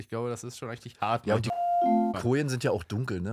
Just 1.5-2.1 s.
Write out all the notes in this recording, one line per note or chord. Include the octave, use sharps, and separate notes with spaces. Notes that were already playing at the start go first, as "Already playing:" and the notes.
Already playing: F5
A3 C4 F4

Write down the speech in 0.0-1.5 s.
Ich glaube, das ist schon richtig hart. Ja, und die.